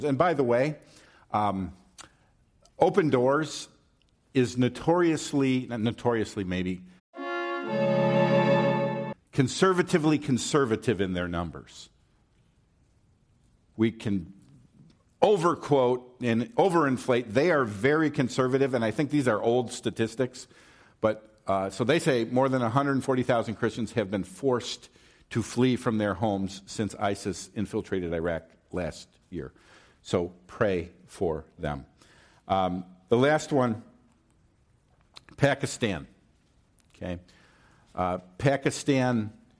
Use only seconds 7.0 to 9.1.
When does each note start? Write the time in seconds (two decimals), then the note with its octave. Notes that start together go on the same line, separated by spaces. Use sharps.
7.15 C#4 F4
7.69 C#3 F3 G#3 A3 A4 C#5